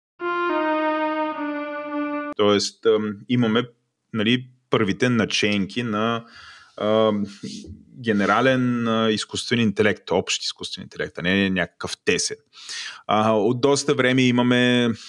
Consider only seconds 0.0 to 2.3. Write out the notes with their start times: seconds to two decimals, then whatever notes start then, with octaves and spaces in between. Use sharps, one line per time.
0.22 F4
0.50 D#4
1.35 D4
1.91 D4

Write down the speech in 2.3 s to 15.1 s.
Тоест имаме нали, първите наченки на генерален изкуствен интелект, общ изкуствен интелект, а не някакъв тесен. От доста време имаме